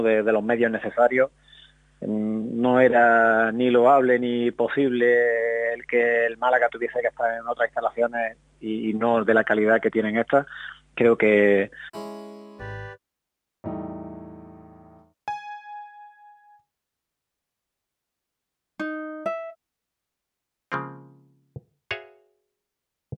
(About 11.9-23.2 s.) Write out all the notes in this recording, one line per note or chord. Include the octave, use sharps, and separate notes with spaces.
G#3 C#4 E4
G#1 G4 B4 D5
E2 A2 G3 A3 D#4
G#5
D#4
E5
C#3 F3 G#3 A#3 C4
F#4 G#4 B4 C#5 E5 F5